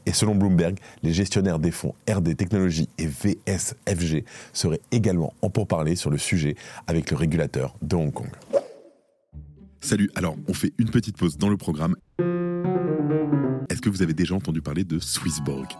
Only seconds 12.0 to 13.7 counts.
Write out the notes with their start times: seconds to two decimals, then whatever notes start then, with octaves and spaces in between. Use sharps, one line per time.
12.19 F3
12.64 F#3
12.75 F3
12.87 D#3
12.98 D3
13.10 D#3
13.21 D3
13.32 C#3
13.43 C3